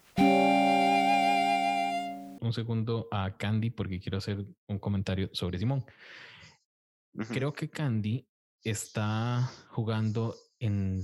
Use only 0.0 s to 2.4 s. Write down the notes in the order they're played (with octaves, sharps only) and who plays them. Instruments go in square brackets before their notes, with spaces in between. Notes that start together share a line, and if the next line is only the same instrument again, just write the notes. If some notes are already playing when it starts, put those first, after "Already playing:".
[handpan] G3 C#4 [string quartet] F5 [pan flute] G5